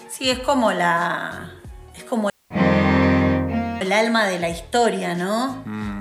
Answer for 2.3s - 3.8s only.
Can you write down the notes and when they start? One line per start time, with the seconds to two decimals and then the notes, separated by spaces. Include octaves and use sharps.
2.53 F2 D#3 G3 C4
3.50 A#3